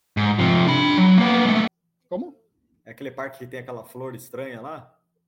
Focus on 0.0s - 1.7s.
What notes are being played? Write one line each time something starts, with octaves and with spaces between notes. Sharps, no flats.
G#2
C3 F3
D4 B5
F#3
A#3 B3
G#3 A3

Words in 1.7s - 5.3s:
Como? É aquele parque que tem aquela flor estranha lá?